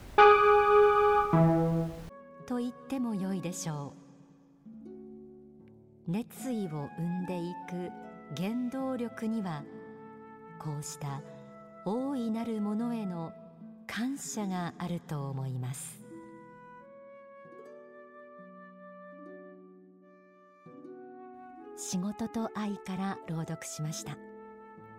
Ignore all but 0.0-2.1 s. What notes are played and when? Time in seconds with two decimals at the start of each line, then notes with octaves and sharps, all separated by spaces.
0.18 G#4 G#5 D6 D#6 F#6
1.33 E3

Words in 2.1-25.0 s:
と言ってもよいでしょう。熱意を生んでいく原動力にはこうした大いなるものへの感謝があると思います。仕事と愛から朗読しました。